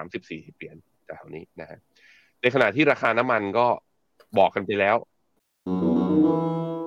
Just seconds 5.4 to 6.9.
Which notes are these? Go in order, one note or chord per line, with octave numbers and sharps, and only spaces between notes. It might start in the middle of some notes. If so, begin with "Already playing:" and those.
F#2
E2
F#2
D#3
E3